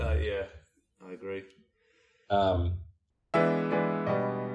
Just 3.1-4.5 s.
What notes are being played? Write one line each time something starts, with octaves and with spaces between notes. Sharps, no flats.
E3 G#3 B3 D4 E5
E3 G#3 B3 D4
B2 G3 B3 D4 D#5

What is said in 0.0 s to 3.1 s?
Uh, yeah, I agree. Um,